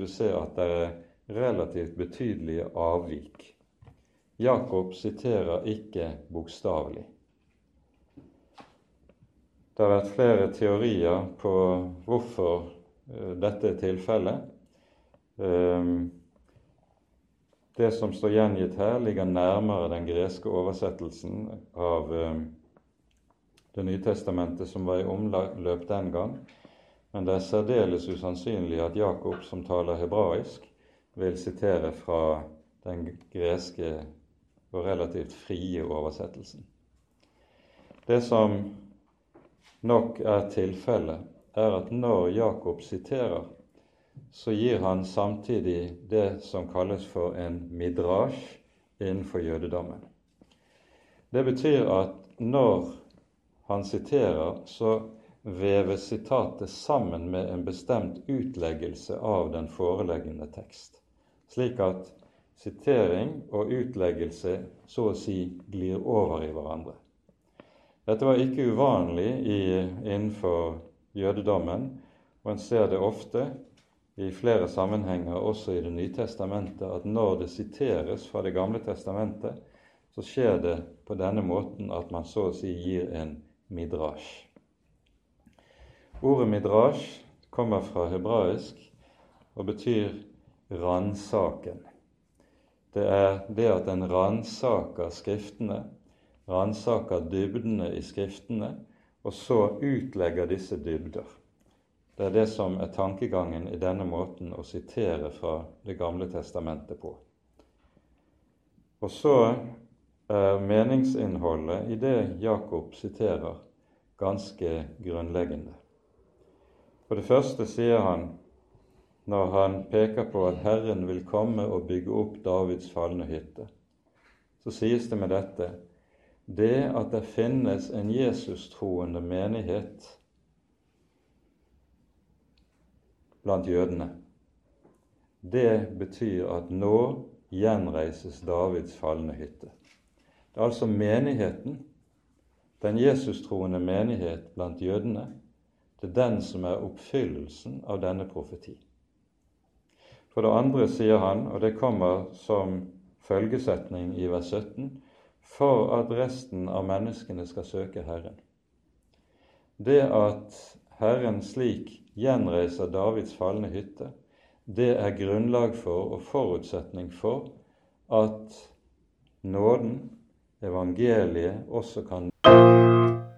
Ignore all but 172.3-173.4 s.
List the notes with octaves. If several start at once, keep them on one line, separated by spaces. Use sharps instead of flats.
A#2 F3 C5 E5 D#6 G7